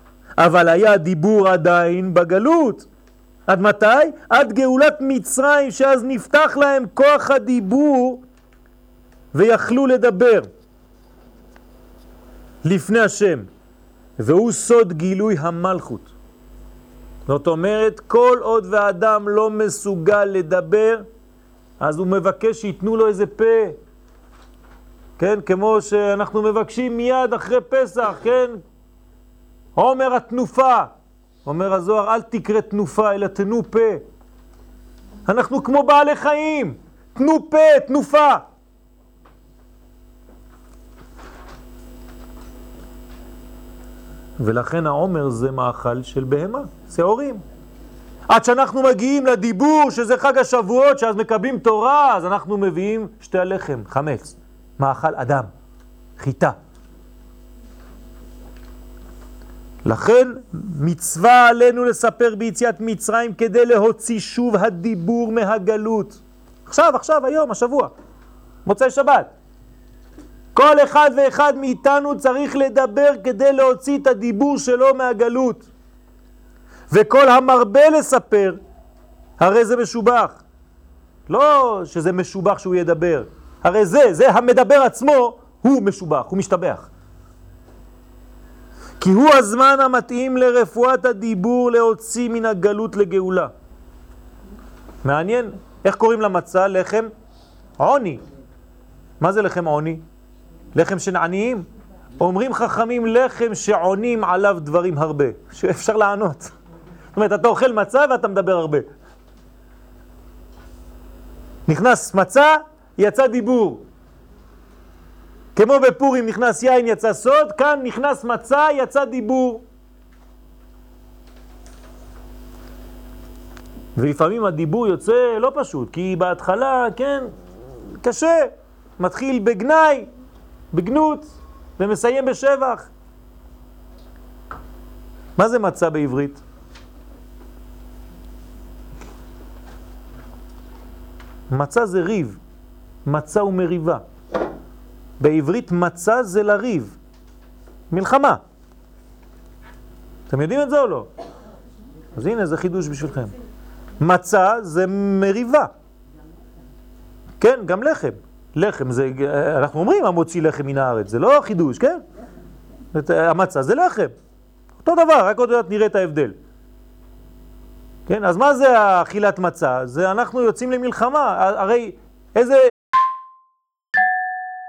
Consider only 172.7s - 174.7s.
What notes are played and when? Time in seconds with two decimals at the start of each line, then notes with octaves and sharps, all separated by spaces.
172.93 C6
173.94 F#5 G#6 A6